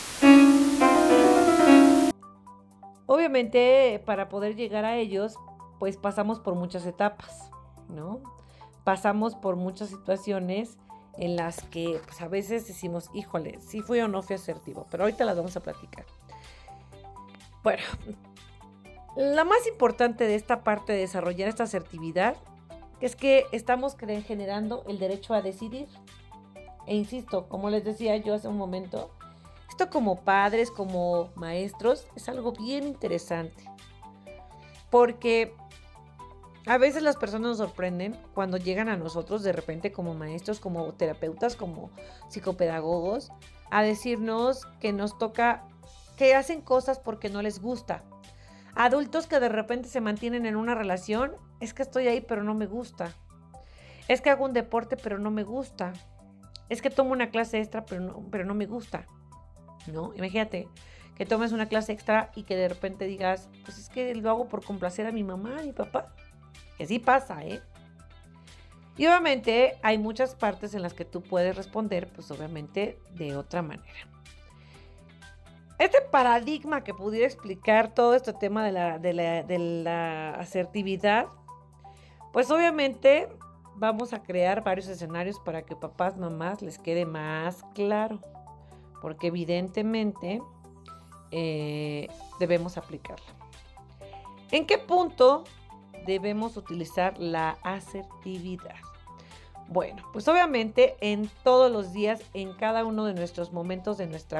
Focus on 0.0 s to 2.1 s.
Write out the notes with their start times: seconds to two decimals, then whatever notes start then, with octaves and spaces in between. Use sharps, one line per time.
0.22 C#4 D4 E4
0.81 C4 D#4 F4
0.95 D#4 F4
1.09 B3 D4 E4
1.24 F#4
1.35 F4
1.48 E4
1.59 D#4 F4
1.67 C#4